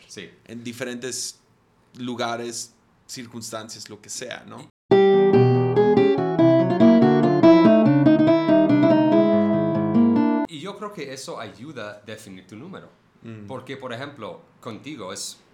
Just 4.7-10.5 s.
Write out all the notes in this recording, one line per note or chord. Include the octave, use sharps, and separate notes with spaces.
G3 G4
E2
B2 G4
E2
G#3 G#4
C#4 G4
E3 F#4
C3 E4
F#3
F4
A#3 E4
D3 F#4
F#2 F4
F3 E4
A3 D#4
C#3 D4
D2 D#4
D#4
D#3 E4
G3 D#4
C3 D4
E4
D2 D#4
G#3 E4
G#2
D#3
G#2
A#3
D4